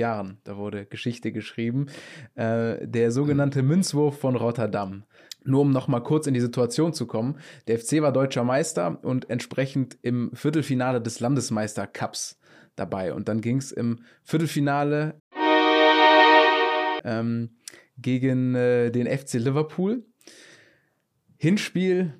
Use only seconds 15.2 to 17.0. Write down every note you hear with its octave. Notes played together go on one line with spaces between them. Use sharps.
D#4 F#4 G4 A#4 D#5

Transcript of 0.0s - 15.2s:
Jahren, da wurde Geschichte geschrieben, äh, der sogenannte Münzwurf von Rotterdam. Nur um noch mal kurz in die Situation zu kommen. Der FC war deutscher Meister und entsprechend im Viertelfinale des Landesmeister-Cups dabei. Und dann ging es im Viertelfinale